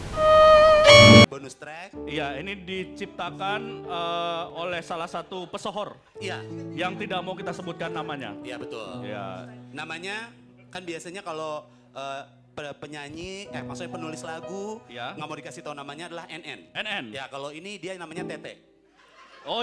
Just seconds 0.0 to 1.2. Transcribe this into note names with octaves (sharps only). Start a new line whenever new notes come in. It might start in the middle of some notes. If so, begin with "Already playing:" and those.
D#5
G2 A#2 A3 D5 C#6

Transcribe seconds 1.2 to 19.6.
bonus track. Iya, ini diciptakan eh, oleh salah satu pesohor Iya. yang tidak mau kita sebutkan namanya. Iya betul. Iya. Namanya kan biasanya kalau pe- penyanyi, eh maksudnya penulis lagu, Ya. nggak mau dikasih tahu namanya adalah NN. NN. Ya kalau ini dia namanya Tete. Oh